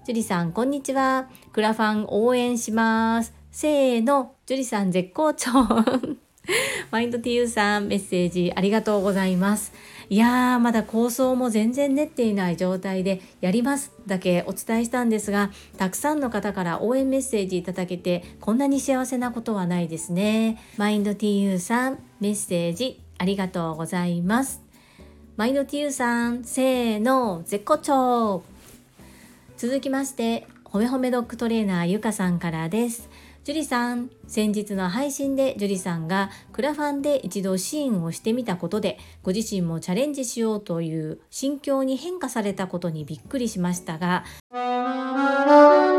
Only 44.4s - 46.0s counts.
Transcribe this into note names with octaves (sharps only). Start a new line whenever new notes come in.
B3
C4
C#4
D4
F#4